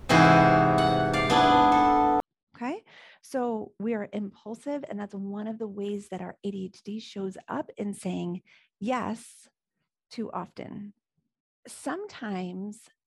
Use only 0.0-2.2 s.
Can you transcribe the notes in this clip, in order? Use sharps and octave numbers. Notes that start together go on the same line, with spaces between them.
G#2 C3 E3 E4 F#4 G#4
F#5
D5 F5
B3 D4 E4 G#4
A4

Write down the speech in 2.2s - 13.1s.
Okay. So we are impulsive, and that's one of the ways that our ADHD shows up in saying yes too often. Sometimes